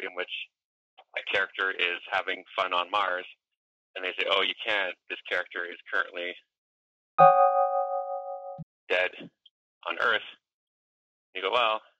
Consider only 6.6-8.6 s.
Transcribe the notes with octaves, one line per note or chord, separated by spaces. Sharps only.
C#5 F#5 G5 D#6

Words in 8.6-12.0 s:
dead on Earth." You go, "Well,"